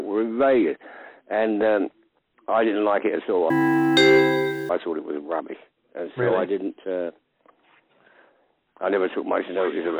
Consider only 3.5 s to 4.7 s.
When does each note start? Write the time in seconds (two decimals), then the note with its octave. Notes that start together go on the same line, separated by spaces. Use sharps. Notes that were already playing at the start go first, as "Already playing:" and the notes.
Already playing: D3 C4 E4
3.97 G4 C5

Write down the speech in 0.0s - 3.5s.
We're in Vegas, and um, I didn't like it at all.